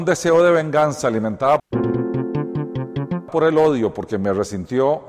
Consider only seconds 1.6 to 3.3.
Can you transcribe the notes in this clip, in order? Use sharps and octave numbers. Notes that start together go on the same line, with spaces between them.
A#2 F#3 A3 C4 F4
A#2
B2
C3
D3
D3
C3
C#3
F3